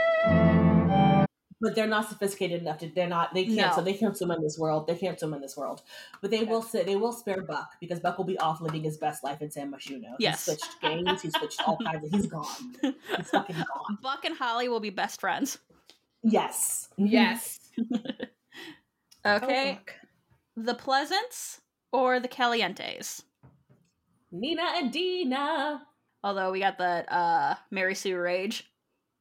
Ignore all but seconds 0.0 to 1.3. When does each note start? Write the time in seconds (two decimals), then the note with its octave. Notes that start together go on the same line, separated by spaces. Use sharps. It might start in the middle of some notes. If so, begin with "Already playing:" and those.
Already playing: E5
0.25 F2 E3 A3
0.90 E2 D3 G3 G5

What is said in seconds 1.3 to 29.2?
But they're not sophisticated enough to. They're not. They can't. No. So they can't swim in this world. They can't swim in this world. But they will. Say, they will spare Buck because Buck will be off living his best life in San Myshuno. Yes. He switched games. He switched all kinds of. He's gone. He's fucking gone. Buck and Holly will be best friends. Yes. yes. Okay. Oh, the Pleasants or the Calientes? Nina and Dina. Although we got that uh, Mary Sue Rage.